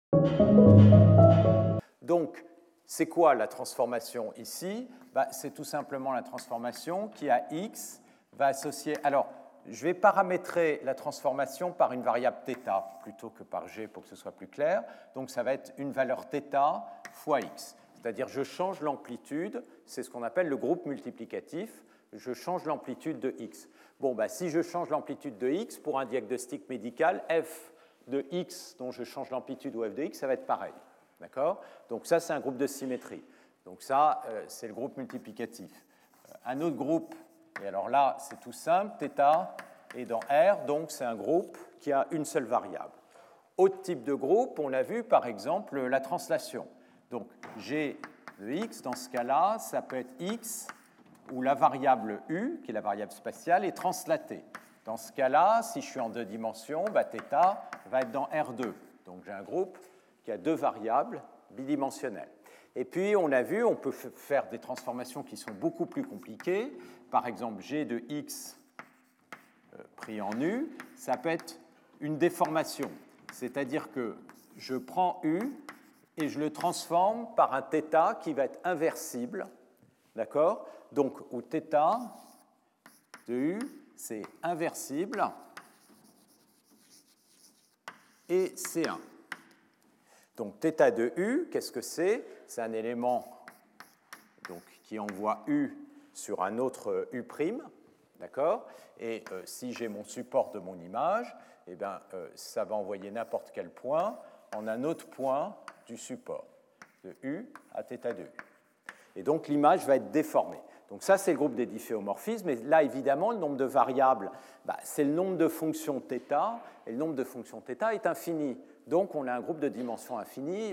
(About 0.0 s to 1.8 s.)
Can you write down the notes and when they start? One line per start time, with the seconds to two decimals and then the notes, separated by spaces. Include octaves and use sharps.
0.13 D#3 C#5
0.39 G#3 D#5
0.58 B4
0.66 G#2 C#5
0.92 E3 D#5
1.18 E3 E5
1.45 E3 C#5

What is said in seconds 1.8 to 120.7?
Donc, c'est quoi la transformation ici? Bah, C'est tout simplement la transformation qui, à x, va associer... Alors, je vais paramétrer la transformation par une variable θ plutôt que par g pour que ce soit plus clair. Donc, ça va être une valeur θ fois x. C'est-à-dire je change l'amplitude, c'est ce qu'on appelle le groupe multiplicatif, je change l'amplitude de x. Bon, bah, si je change l'amplitude de x pour un diagnostic médical, f de x dont je change l'amplitude ou f de x, ça va être pareil. D'accord? Donc ça, c'est un groupe de symétrie. Donc ça, euh, c'est le groupe multiplicatif. Euh, un autre groupe, et alors là, c'est tout simple, θ est dans R, donc c'est un groupe qui a une seule variable. Autre type de groupe, on l'a vu par exemple la translation. Donc G de x, dans ce cas-là, ça peut être x où la variable u, qui est la variable spatiale, est translatée. Dans ce cas-là, si je suis en deux dimensions, bah, θ va être dans R2. Donc j'ai un groupe qui a deux variables bidimensionnelles. Et puis, on a vu, on peut faire des transformations qui sont beaucoup plus compliquées. Par exemple, g de x euh, pris en u, ça peut être une déformation. C'est-à-dire que je prends u et je le transforme par un θ qui va être inversible. D'accord Donc, où θ de u, c'est inversible et C1. Donc θ de u, qu'est-ce que c'est C'est un élément donc, qui envoie u sur un autre u', d'accord Et euh, si j'ai mon support de mon image, eh bien, euh, ça va envoyer n'importe quel point en un autre point du support, de U à θ de U. Et donc l'image va être déformée. Donc ça, c'est le groupe des difféomorphismes. Et là, évidemment, le nombre de variables, bah, c'est le nombre de fonctions θ, et le nombre de fonctions θ est infini. Donc on a un groupe de dimension infinie.